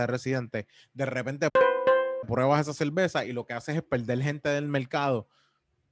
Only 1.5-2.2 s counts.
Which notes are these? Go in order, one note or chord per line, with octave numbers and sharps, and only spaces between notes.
C5
B4
C5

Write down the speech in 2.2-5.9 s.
pruebas esa cerveza y lo que haces es perder gente del mercado